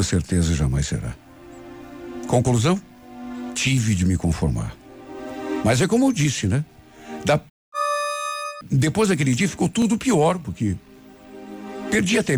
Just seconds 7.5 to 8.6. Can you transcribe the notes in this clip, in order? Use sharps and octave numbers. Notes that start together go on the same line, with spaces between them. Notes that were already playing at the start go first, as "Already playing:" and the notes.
D5 D#6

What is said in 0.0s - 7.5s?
certeza jamais será. Conclusão? Tive de me conformar. Mas é como eu disse, né? Da,